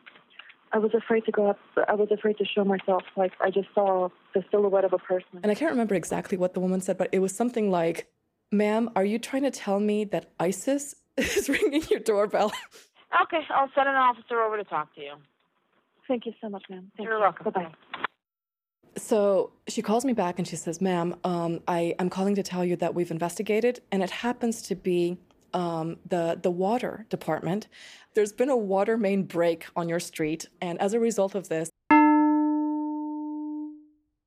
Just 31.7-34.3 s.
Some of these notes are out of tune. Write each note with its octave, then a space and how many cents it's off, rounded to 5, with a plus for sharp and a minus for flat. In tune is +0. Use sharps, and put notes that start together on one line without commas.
D4 +45